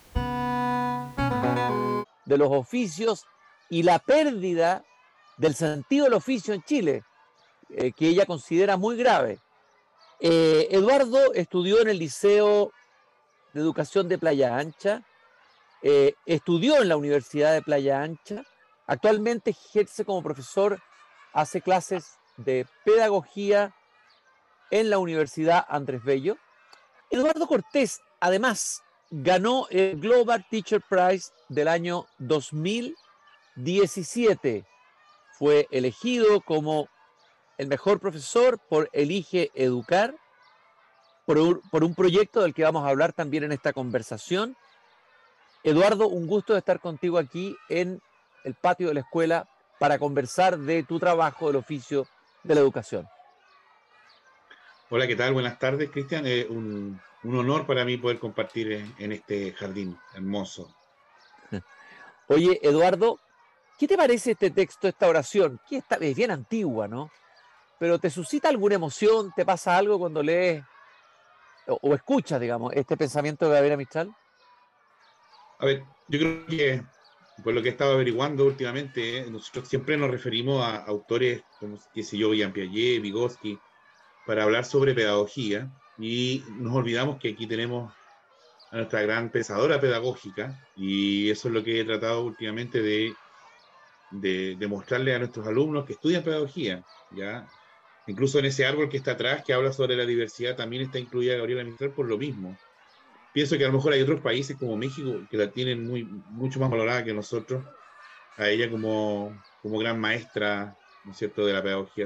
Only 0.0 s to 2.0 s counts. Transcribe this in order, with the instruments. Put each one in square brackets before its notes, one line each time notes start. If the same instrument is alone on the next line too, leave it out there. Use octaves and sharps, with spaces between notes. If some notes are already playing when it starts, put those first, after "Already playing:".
[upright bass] C#3 [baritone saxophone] B3
[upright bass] B2 [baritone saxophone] C#4
[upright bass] A2 [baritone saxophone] B3
[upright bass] B2 [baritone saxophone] C#4
[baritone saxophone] B3
G#3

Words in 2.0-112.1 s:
de los oficios y la pérdida del sentido del oficio en Chile, eh, que ella considera muy grave. Eh, Eduardo estudió en el Liceo de Educación de Playa Ancha, eh, estudió en la Universidad de Playa Ancha, actualmente ejerce como profesor, hace clases de pedagogía en la Universidad Andrés Bello. Eduardo Cortés, además, ganó el Global Teacher Prize del año 2017. Fue elegido como el mejor profesor por Elige Educar, por un, proyecto del que vamos a hablar también en esta conversación. Eduardo, un gusto de estar contigo aquí en el patio de la escuela para conversar de tu trabajo, del oficio de la educación. Hola, ¿qué tal? Buenas tardes, Cristian. Es un, un, honor para mí poder compartir en, en, este jardín hermoso. Oye, Eduardo, ¿qué te parece este texto, esta oración? Que está, es bien antigua, ¿no? Pero ¿te suscita alguna emoción? ¿Te pasa algo cuando lees o, o escuchas, digamos, este pensamiento de Gabriela Mistral? A ver, yo creo que por lo que he estado averiguando últimamente, eh, nosotros siempre nos referimos a autores como, qué sé yo, Jean Piaget, Vygotsky, para hablar sobre pedagogía y nos olvidamos que aquí tenemos a nuestra gran pensadora pedagógica y eso es lo que he tratado últimamente de, de, de mostrarle a nuestros alumnos que estudian pedagogía, ¿ya? Incluso en ese árbol que está atrás, que habla sobre la diversidad, también está incluida Gabriela Mistral por lo mismo. Pienso que a lo mejor hay otros países como México que la tienen muy, mucho más valorada que nosotros, a ella como, como gran maestra, ¿no es cierto?, de la pedagogía.